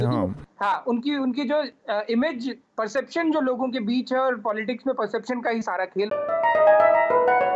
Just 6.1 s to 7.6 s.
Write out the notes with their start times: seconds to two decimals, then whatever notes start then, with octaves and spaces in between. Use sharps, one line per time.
6.11 D5
6.29 E5
6.43 A#5
6.55 D#5
6.67 G#5
6.80 E5
6.94 A#5
7.10 B4
7.28 F#5
7.41 C#5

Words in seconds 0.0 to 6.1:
हाँ हाँ उनकी उनकी जो इमेज परसेप्शन जो लोगों के बीच है और पॉलिटिक्स में परसेप्शन का ही सारा खेल